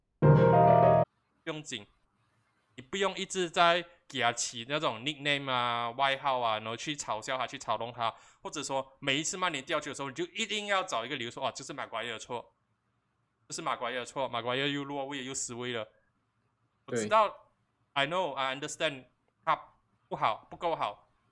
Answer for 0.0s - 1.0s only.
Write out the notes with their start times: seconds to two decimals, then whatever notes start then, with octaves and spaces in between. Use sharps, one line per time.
0.22 E2 B2 G3 A#4 C5
0.37 A#4 C5
0.53 D#5 F5
0.67 D5 E5
0.82 C#5 D#5